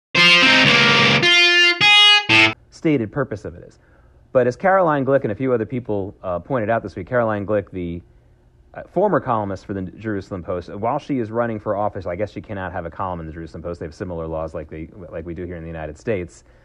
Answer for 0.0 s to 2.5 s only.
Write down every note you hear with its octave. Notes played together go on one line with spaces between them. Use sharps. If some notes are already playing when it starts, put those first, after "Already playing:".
F4 C5
C4 D#4
C#2 A#3
F4
G#4
A2